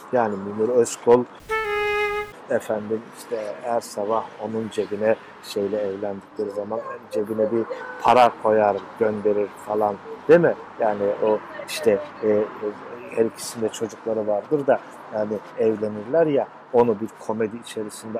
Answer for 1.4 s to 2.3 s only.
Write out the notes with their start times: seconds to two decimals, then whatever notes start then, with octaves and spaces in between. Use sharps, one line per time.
1.49 A4
1.65 G#4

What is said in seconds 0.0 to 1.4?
Yani Münir Özkol